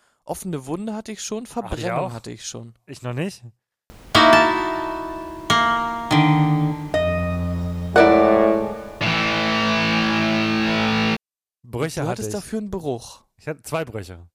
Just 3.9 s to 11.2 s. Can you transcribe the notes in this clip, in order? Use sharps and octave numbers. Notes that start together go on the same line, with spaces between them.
A#3 D#4 E4 F#4
A5
A#3
D3 D#3
F2 D#5
A2 G#3 E4 A#4 D5 F#5
A2 E3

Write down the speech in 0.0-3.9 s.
offene Wunde hatte ich schon, Verbrennung auch. hatte ich schon. Ich noch nicht.